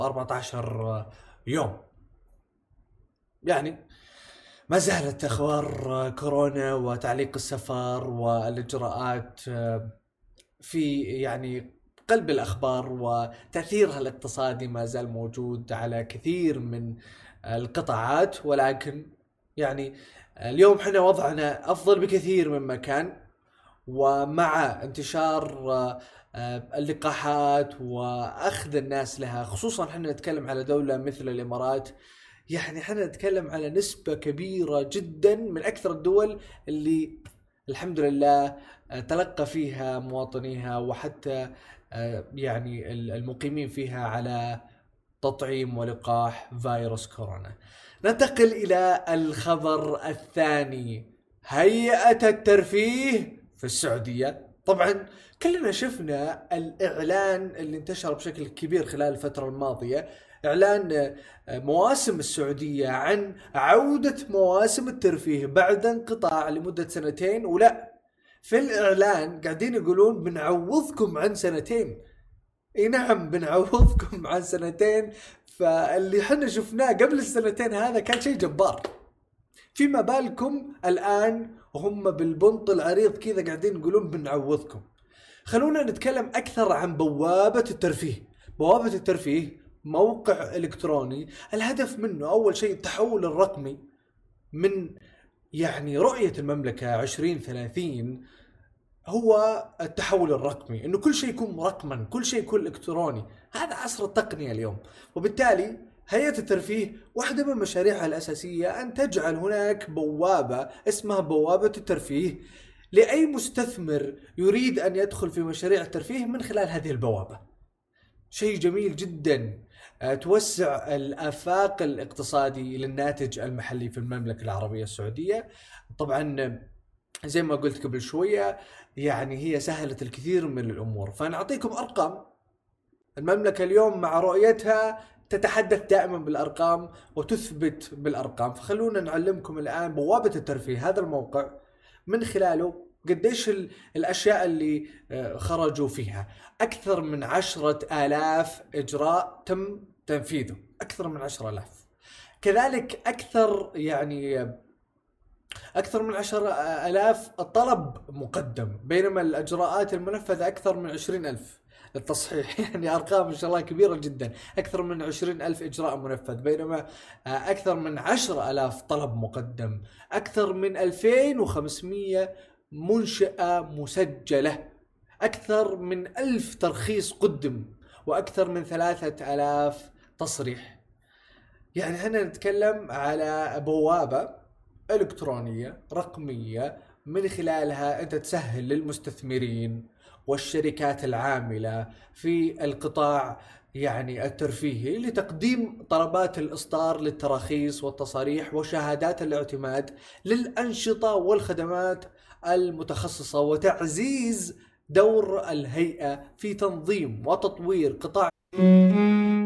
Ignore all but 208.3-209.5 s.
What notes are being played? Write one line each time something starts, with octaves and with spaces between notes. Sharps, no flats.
F#3
G#3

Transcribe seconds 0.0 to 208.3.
14 يوم. يعني ما زالت أخبار كورونا وتعليق السفر والإجراءات آه، في يعني قلب الأخبار وتأثيرها الاقتصادي ما زال موجود على كثير من القطاعات. ولكن يعني اليوم إحنا وضعنا أفضل بكثير مما كان ومع انتشار آه، اللقاحات وأخذ الناس لها خصوصا إحنا نتكلم على دولة مثل الإمارات يعني إحنا نتكلم على نسبة كبيرة جدا من أكثر الدول اللي الحمد لله آه، تلقى فيها مواطنيها وحتى آه، يعني المقيمين فيها على تطعيم ولقاح فيروس كورونا. ننتقل إلى الخبر الثاني هيئة الترفيه في السعودية طبعا كلنا شفنا الإعلان اللي انتشر بشكل كبير خلال الفترة الماضية إعلان آه، مواسم السعودية عن عودة مواسم الترفيه بعد انقطاع لمدة سنتين ولا في الإعلان قاعدين يقولون بنعوضكم عن سنتين. إي نعم بنعوضكم عن سنتين. فاللي إحنا شفناه قبل السنتين هذا كان شيء جبار. فيما بالكم الآن هم بالبنط العريض كذا قاعدين يقولون بنعوضكم. خلونا نتكلم أكثر عن بوابة الترفيه. بوابة الترفيه موقع إلكتروني. الهدف منه أول شيء التحول الرقمي من يعني رؤية المملكة 2030 هو التحول الرقمي إنه كل شيء يكون رقما كل شيء يكون إلكتروني. هذا عصر التقنية اليوم. وبالتالي هيئة الترفيه واحدة من مشاريعها الأساسية أن تجعل هناك بوابة اسمها بوابة الترفيه. لأي مستثمر يريد أن يدخل في مشاريع الترفيه من خلال هذه البوابة. شيء جميل جدا آه، توسع الآفاق الاقتصادي للناتج المحلي في المملكة العربية السعودية. طبعا زي ما قلت قبل شوية يعني هي سهلت الكثير من الأمور. فنعطيكم أرقام. المملكة اليوم مع رؤيتها تتحدث دائما بالأرقام وتثبت بالأرقام. فخلونا نعلمكم الآن بوابة الترفيه هذا الموقع من خلاله قديش الأشياء اللي آه، خرجوا فيها. أكثر من عشرة آلاف إجراء تم تنفيذه. أكثر من عشرة آلاف. كذلك أكثر يعني أكثر من عشر ألاف طلب مقدم. بينما الإجراءات المنفذة أكثر من عشرين ألف. للتصحيح يعني أرقام إن شاء الله كبيرة جدا. أكثر من عشرين ألف إجراء منفذ. بينما أكثر من عشر ألاف طلب مقدم. أكثر من 2500 منشأة مسجلة. أكثر من ألف ترخيص قدم. وأكثر من ثلاثة ألاف تصريح. يعني إحنا نتكلم على بوابة إلكترونية رقمية من خلالها أنت تسهل للمستثمرين والشركات العاملة في القطاع يعني الترفيهي لتقديم طلبات الإصدار للتراخيص والتصاريح وشهادات الاعتماد للأنشطة والخدمات المتخصصة وتعزيز دور الهيئة في تنظيم وتطوير قطاع